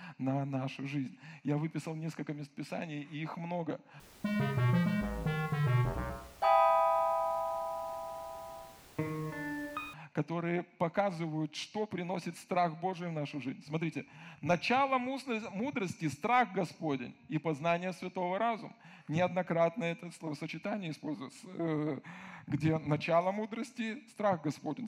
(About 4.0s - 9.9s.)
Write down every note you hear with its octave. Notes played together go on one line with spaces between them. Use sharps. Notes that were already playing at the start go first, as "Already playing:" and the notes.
G#3
C#3
B2
F3
G#3
A1
D#3
D3
B2
F1
B1
E5 G5 G#5 B5 D#6
D#3
D4
D#6